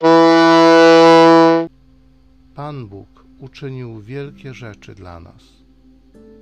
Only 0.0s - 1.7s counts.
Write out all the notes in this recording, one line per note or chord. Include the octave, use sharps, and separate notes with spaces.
E3 B4